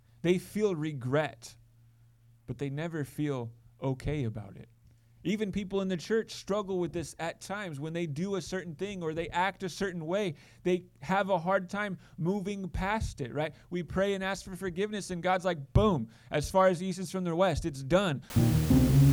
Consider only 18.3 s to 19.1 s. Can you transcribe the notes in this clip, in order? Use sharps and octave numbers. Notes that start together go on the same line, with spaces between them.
A#2 D#3 F3
D#2
C2 B2 D3 C4
C#2 C#3